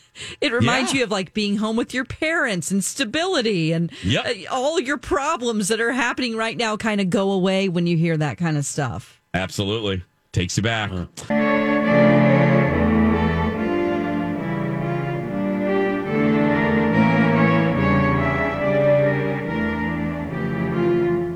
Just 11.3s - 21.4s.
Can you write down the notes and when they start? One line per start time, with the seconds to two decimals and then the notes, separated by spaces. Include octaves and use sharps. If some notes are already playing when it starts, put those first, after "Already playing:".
Already playing: D3 A3 D4
11.42 C#5
11.85 C#3 F3 A3 D4 D5
12.27 C#5
12.70 E2 E3 A3
13.11 A4
13.53 G2 F3 A3 D4 F4
14.38 C#3 E3 G3 E4
14.81 F4
15.23 A#2 G3 D4
15.66 G4
16.07 E2 D3 A3 D4 A4
16.50 A#4
16.92 A2 E3 A#3 C#4 A#4
17.35 C#5
17.76 E2 C#3 G3 D4 C#5
18.19 E5
18.61 C#3 G3 D4 D5
19.04 A#4
19.46 E2 E3 A3 D4 A#4
20.31 F2 C#3 E3 A3 G4
20.74 F4